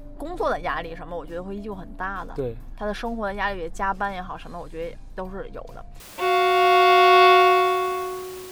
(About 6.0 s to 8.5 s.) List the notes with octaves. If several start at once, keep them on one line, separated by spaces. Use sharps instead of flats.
F#4 F5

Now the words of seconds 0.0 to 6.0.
工作的压力什么，我觉得会依旧很大的。对，他的生活的压力，加班也好，什么，我觉得都是有的。